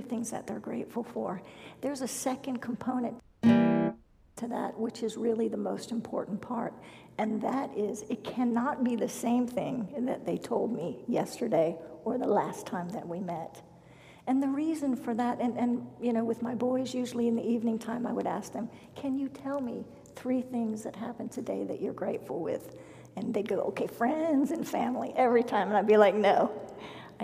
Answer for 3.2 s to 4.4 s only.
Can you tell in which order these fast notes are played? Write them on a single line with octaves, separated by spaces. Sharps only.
A#3 E3 G3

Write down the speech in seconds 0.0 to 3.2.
things that they're grateful for. There's a second component